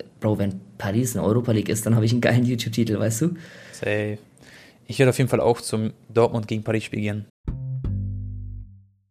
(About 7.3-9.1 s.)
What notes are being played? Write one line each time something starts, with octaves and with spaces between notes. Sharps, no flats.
C3
G1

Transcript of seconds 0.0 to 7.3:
Bro, wenn Paris in der Europa League ist, dann habe ich einen geilen YouTube-Titel, weißt du? Safe. Ich werde auf jeden Fall auch zum Dortmund gegen Paris Spiel gehen.